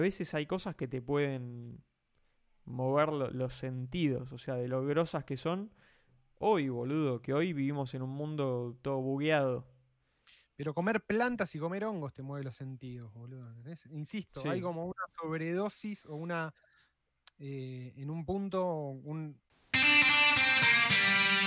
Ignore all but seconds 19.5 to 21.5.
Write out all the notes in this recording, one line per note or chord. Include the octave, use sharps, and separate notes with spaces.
C4
D4
C4
D4
C4
A#3
G3